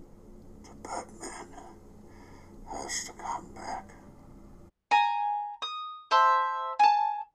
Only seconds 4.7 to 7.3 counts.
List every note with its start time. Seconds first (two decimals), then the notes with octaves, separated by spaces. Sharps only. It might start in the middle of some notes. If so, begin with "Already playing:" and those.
4.91 G#5 A#5
5.62 D#6
6.11 C5 E5 A5 C6
6.79 G#5 A5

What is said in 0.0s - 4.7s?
The Batman has to come back.